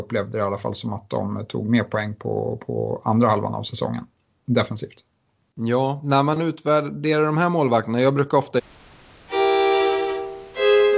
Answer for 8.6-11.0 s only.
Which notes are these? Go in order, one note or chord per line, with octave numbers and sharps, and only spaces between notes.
E4 G4 A#4
G#4 C5 E5 C6